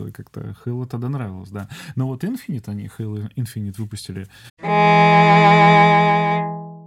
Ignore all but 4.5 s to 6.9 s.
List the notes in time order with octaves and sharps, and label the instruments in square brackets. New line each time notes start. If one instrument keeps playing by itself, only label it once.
[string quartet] E3 G#3